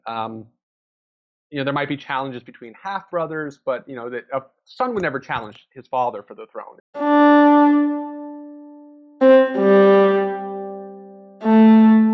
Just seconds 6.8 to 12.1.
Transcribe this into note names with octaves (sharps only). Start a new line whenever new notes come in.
D4
C4
G3
A3